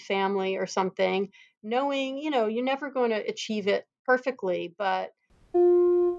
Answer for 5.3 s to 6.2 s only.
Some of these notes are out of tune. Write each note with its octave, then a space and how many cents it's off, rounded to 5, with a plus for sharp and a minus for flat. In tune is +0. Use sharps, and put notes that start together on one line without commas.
F4 +20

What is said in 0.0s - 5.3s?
family or something knowing you know you're never going to achieve it perfectly but